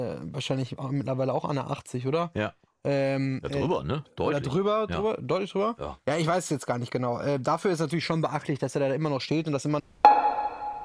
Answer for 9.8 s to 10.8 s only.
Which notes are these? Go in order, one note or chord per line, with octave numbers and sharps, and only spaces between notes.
G#5